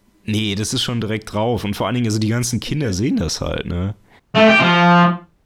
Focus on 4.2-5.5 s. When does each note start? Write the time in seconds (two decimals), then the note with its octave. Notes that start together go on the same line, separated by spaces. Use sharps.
4.35 A3
4.47 G4
4.59 F3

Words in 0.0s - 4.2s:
Nee, das ist schon direkt drauf. Und vor allen Dingen, also die ganzen Kinder sehen das halt, ne?